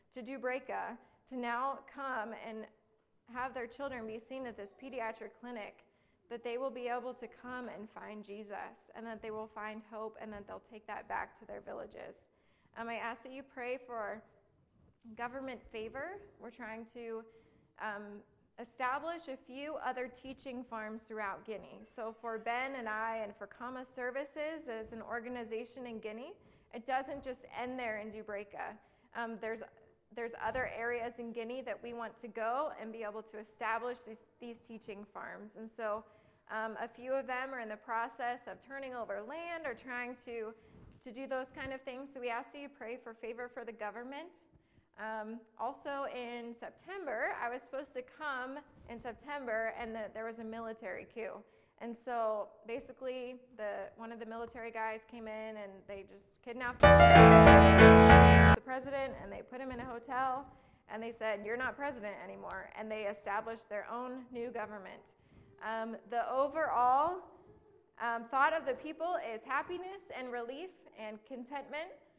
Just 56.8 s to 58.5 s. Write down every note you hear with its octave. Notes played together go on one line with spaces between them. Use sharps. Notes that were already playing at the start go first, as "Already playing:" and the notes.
E2 D5
F5
F5
E3 A3 G5
E5
E2 D5
E3 A3
E2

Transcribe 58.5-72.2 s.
the president and they put him in a hotel and they said, You're not president anymore. And they established their own new government. Um, the overall um, thought of the people is happiness and relief and contentment.